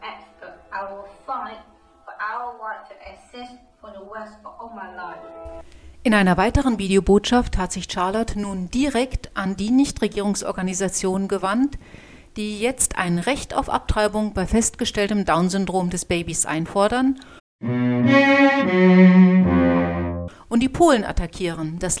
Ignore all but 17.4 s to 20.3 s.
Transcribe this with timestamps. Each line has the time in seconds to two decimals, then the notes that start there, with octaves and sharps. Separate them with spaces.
17.64 B2
18.07 C#4
18.66 F#3
19.43 F2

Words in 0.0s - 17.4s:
expert. I will fight In einer weiteren Videobotschaft hat sich Charlotte nun direkt an die Nichtregierungsorganisationen gewandt, die jetzt ein Recht auf Abtreibung bei festgestelltem Down-Syndrom des Babys einfordern